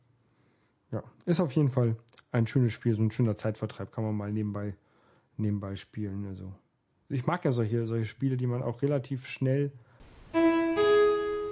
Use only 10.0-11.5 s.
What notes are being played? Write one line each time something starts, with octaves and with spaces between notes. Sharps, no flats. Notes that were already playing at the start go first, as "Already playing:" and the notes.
E4
G#4